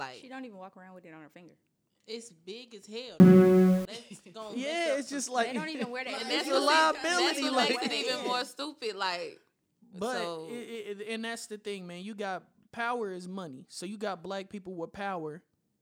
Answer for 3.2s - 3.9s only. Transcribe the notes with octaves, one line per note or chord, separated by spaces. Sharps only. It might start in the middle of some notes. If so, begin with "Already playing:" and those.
Already playing: F#3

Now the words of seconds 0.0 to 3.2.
like she don't even walk around with it on her finger. it's big as hell.